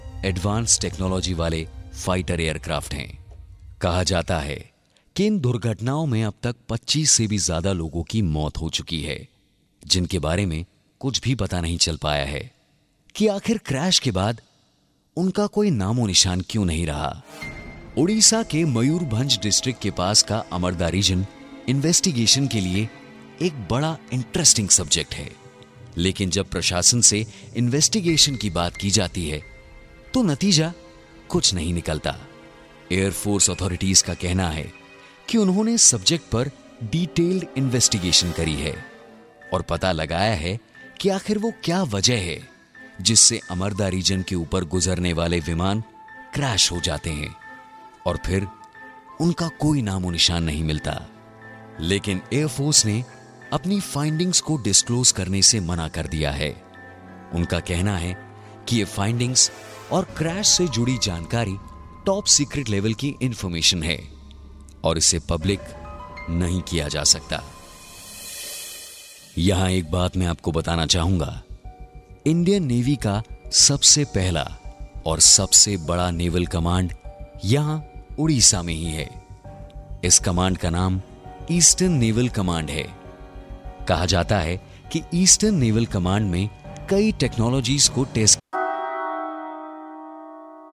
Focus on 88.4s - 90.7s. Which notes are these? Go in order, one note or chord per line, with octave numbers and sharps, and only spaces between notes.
D#4 F#4 G4 E5